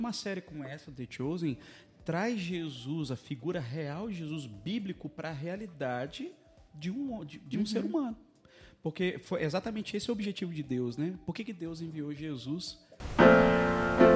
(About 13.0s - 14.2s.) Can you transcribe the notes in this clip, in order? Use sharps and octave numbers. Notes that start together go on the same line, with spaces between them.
A#2 F3 A3 C4
F3 A3 C4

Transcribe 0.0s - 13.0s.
uma série como essa, The Chosen, traz Jesus, a figura real de Jesus bíblico, para a realidade de um, de, de um ser humano. Porque foi exatamente esse o objetivo de Deus, né? Por que, que Deus enviou Jesus